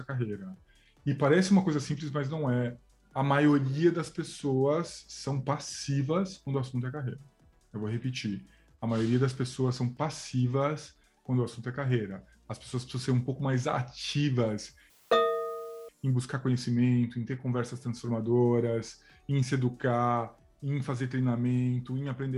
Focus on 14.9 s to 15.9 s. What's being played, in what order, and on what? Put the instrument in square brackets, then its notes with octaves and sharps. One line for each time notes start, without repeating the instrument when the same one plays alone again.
[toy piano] A#4 E5 D#6